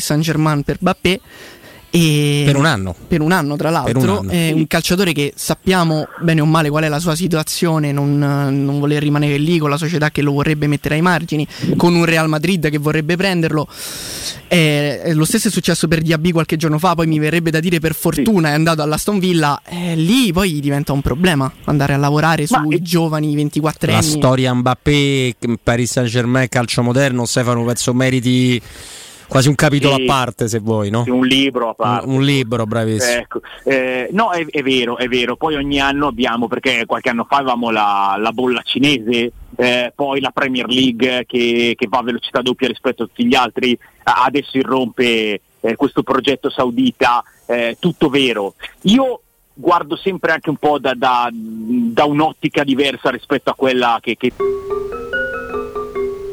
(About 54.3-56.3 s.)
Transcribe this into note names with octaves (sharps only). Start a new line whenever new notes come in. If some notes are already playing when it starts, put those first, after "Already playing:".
G4
G#4
A#4
C5
A#4
A#4
G#4
G#4
G4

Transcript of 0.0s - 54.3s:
Saint Germain per Bappé e per un anno. Per un anno, tra l'altro. Un, anno. È un calciatore che sappiamo bene o male qual è la sua situazione, non, non, voler rimanere lì con la società che lo vorrebbe mettere ai margini, con un Real Madrid che vorrebbe prenderlo. Eh, lo stesso è successo per Diaby qualche giorno fa, poi mi verrebbe da dire per fortuna sì. è andato all'Aston Villa. Eh, lì poi diventa un problema andare a lavorare Ma sui è... giovani 24 anni. La storia Mbappé, Paris Saint Germain, calcio moderno, Stefano, penso meriti quasi un capitolo sì, a parte se vuoi, no? Un libro a parte. Un, un libro, bravissimo. Ecco. Eh, no, è, è, vero, è vero. Poi ogni anno abbiamo, perché qualche anno fa avevamo la, la bolla cinese, eh, poi la Premier League che, che, va a velocità doppia rispetto a tutti gli altri, adesso irrompe eh, questo progetto saudita, eh, tutto vero. Io guardo sempre anche un po' da, da, da un'ottica diversa rispetto a quella che, che